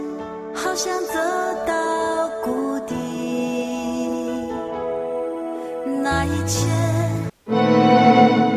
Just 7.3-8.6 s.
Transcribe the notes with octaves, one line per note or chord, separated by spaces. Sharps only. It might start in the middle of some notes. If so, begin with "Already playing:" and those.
A#2 D#3 A3 C4 B4 F#5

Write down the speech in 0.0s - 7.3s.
好像走到谷底，那一天